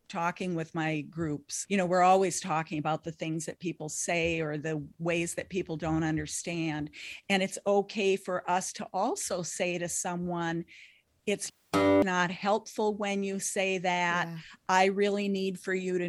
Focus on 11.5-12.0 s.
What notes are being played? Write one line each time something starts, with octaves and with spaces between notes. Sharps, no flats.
G2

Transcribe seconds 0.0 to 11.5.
talking with my groups you know we're always talking about the things that people say or the ways that people don't understand and it's okay for us to also say to someone it's